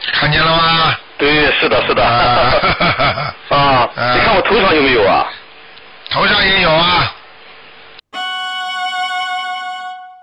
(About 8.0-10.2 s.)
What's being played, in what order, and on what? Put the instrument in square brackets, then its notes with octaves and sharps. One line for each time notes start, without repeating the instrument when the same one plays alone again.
[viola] F#5 C#6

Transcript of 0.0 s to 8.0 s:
看见了吗？对，是的，是的。啊， 你看我头上有没有啊？头上也有啊。